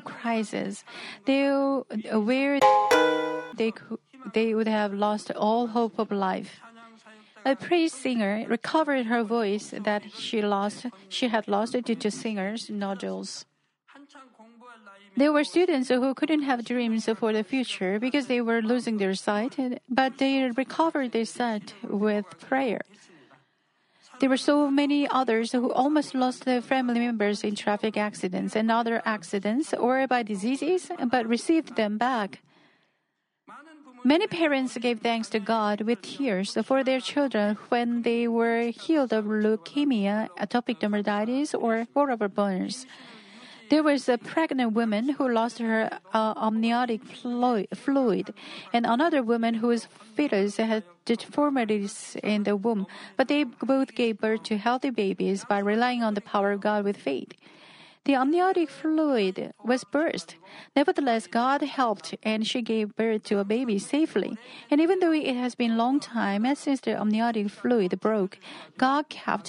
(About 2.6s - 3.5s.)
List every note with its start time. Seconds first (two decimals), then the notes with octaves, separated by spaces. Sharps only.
2.62 G#3 C5 G#5
2.91 D#3 B4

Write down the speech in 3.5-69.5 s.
they they would have lost all hope of life. A praise singer recovered her voice that she lost she had lost due to singer's nodules. There were students who couldn't have dreams for the future because they were losing their sight, but they recovered their sight with prayer. There were so many others who almost lost their family members in traffic accidents and other accidents or by diseases, but received them back. Many parents gave thanks to God with tears for their children when they were healed of leukemia, atopic dermatitis, or whatever burns. There was a pregnant woman who lost her uh, amniotic fluid, and another woman whose fetus had deformities in the womb, but they both gave birth to healthy babies by relying on the power of God with faith. The amniotic fluid was burst. Nevertheless, God helped and she gave birth to a baby safely. And even though it has been a long time since the amniotic fluid broke, God kept